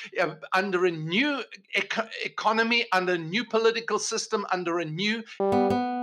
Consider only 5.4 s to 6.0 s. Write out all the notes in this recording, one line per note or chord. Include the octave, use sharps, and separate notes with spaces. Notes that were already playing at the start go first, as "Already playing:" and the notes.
Already playing: G3
B3
B3